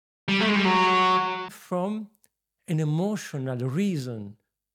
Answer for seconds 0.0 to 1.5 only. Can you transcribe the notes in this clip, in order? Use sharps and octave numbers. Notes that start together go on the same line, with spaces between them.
G3
A3
G#3
G3
F#3